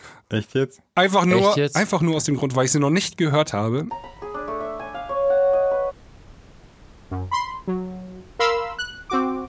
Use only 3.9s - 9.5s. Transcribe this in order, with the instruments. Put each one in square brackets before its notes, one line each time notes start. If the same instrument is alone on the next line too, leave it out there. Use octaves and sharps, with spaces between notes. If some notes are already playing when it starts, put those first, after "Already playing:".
[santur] A#5
B5
G#4
D4
A3
E5
G#5
F5
C#5
F#5
D#5
B4
[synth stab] F#2
B5 C6
F#3
A#4 F5 B5 C6 E6
F#6
C4 F#4 D6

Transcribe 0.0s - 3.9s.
Echt jetzt? Einfach nur, Echt jetzt? einfach nur aus dem Grund, weil ich sie noch nicht gehört habe.